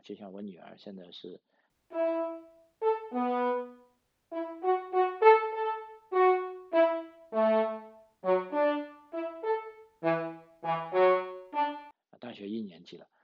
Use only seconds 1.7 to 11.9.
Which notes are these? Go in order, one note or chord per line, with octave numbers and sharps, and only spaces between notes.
E4
A4
B3
E4
F#4
F#4
A4
A4
F#4
E4
A3
F#3
D4
E4
A4
E3
E3
F#3
D4